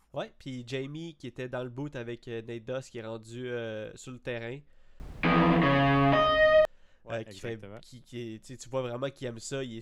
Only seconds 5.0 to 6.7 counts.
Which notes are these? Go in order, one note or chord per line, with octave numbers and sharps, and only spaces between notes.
F2 E3
C#3
D#5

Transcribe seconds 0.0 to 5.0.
Ouais, puis Jamie qui était dans le boot avec euh, Nate Doss qui est rendu euh, sur le terrain.